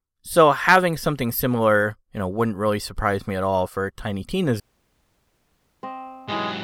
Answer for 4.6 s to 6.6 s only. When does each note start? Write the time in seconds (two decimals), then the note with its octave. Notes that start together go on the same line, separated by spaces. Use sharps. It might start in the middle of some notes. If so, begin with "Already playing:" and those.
5.83 C4 D#5
6.28 G#2 E3 F#3 G#3 G4